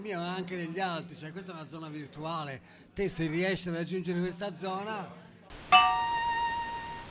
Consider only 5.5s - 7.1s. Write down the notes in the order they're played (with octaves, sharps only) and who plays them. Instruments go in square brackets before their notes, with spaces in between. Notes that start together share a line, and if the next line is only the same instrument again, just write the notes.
[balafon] F#5 [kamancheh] A#5 [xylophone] D6 E7 F#7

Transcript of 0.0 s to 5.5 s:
mia ma anche degli altri cioè questa è una zona virtuale te se riesci a raggiungere questa zona